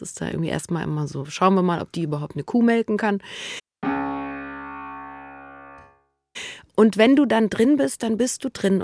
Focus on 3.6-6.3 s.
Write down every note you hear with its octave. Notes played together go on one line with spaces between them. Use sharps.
C#2 C#3